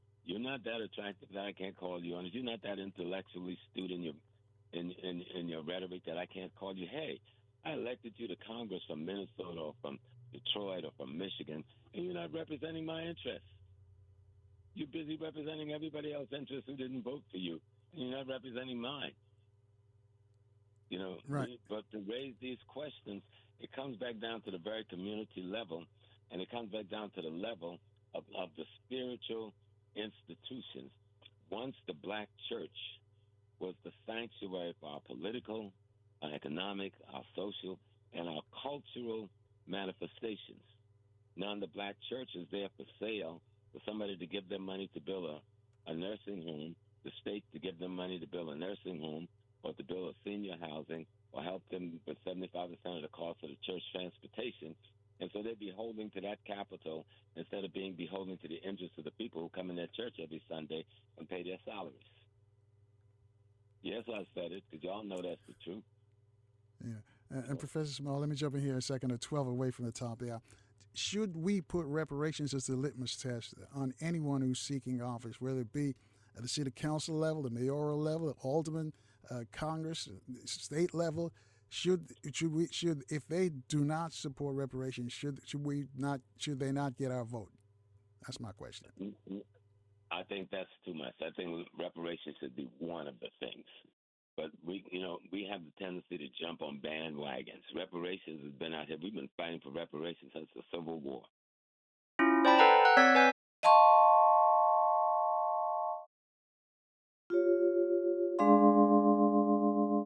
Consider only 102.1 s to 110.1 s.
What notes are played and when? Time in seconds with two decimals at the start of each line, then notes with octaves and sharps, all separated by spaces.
102.19 C#4 E4 F4
102.45 C5 D5 G5 A5 B5
102.59 A4 B4 F#5 G5 A#5
102.85 F#5 F#6
102.97 C4 C#5 D5 E6 G#6 B6
103.15 B4 G#5 G6 B6
103.63 D#5 F5 A5 C6 C#6
107.30 F4 G4 C#5
108.39 G#3 D4 G#4 D5 F5 C6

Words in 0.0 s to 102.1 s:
You're not that attractive that I can't call you on it. You're not that intellectually astute in your in, in in your rhetoric that I can't call you. Hey, I elected you to Congress from Minnesota or from Detroit or from Michigan, and you're not representing my interests. You're busy representing everybody else's interests who didn't vote for you, and you're not representing mine. You know, right. but to raise these questions, it comes back down to the very community level, and it comes back down to the level of, of the spiritual institutions. Once the black church was the sanctuary for our political, our economic, our social, and our cultural manifestations. Now, the black church is there for sale for somebody to give them money to build a, a nursing home, the state to give them money to build a nursing home, or to build a senior housing, or help them with 75% of the cost of the church transportation. And so they're beholden to that capital instead of being beholden to the interests of the people who come in their church every Sunday and pay their salaries. Yes, I said it because y'all know that's the truth. Yeah. And, and Professor Small, let me jump in here a second, or 12 away from the top Yeah. Should we put reparations as the litmus test on anyone who's seeking office, whether it be at the city council level, the mayoral level, the alderman, uh, Congress, state level? Should should we should if they do not support reparations, should should we not should they not get our vote? That's my question. I think that's too much. I think reparations should be one of the things. But we, you know, we have the tendency to jump on bandwagons. Reparations has been out here. We've been fighting for reparations since the Civil War.